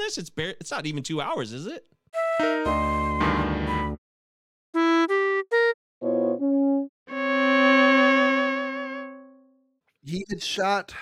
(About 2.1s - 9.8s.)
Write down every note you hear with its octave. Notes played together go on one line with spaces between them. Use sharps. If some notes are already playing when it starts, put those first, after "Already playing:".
E5
D#4 A#4
D2 D#5 C6
E2 G2 D#3
B5
E4
G4
A#4
B2 B3 E4 F4 C5 C#5
C#4
C4 C#5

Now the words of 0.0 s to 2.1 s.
this? It's bare, it's not even two hours, is it?